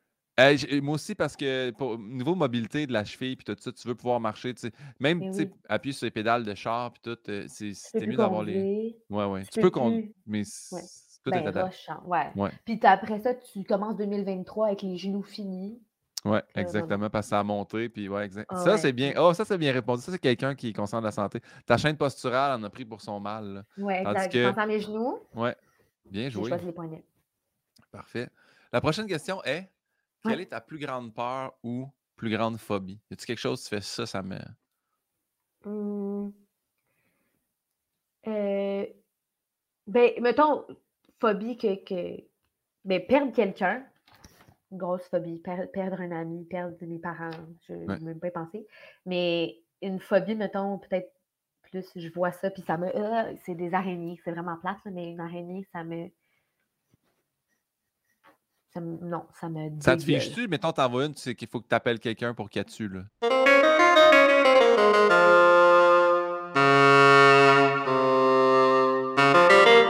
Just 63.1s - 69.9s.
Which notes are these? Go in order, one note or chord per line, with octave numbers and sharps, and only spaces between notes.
A#3
C4
C#4
D#4
F4
D#4
C#4
C#4
C4
C4
A#3
G#3
G#3
F3
C#3
C3
C#3
F3
G3
A#3